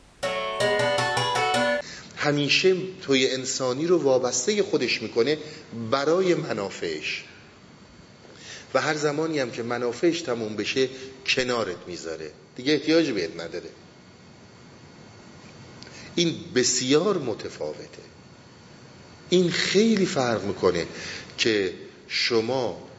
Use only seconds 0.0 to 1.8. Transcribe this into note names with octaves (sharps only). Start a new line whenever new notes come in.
F#3 A3
G#3 B3
B3 D4
F#4 A4
G#4 B4
F#4 A4
B3 D4